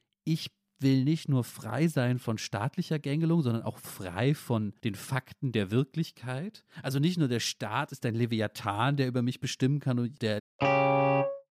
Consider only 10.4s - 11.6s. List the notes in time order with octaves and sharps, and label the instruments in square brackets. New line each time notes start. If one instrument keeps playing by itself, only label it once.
[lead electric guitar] C#3 G4 [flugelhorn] C#5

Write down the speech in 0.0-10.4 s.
ich will nicht nur frei sein von staatlicher Gängelung, sondern auch frei von den Fakten der Wirklichkeit. Also nicht nur der Staat ist ein Leviathan, der über mich bestimmen kann und der